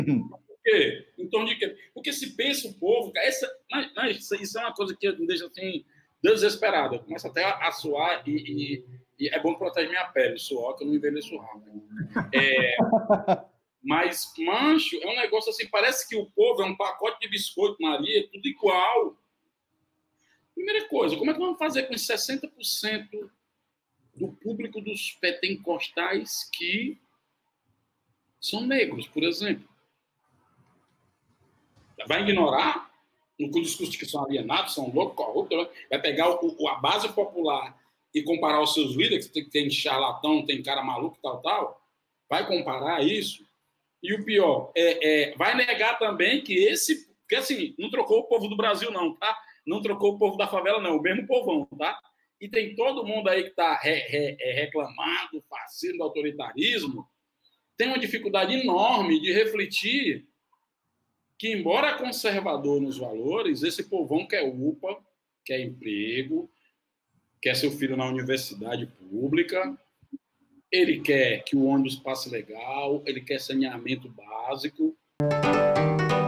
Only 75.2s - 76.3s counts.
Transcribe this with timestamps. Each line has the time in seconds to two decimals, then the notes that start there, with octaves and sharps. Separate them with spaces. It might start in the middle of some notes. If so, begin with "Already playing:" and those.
Already playing: D3
75.31 A4
75.43 G3 B3 D4
75.53 A4
75.75 D#3 G4
75.99 F#4
76.09 G3 B3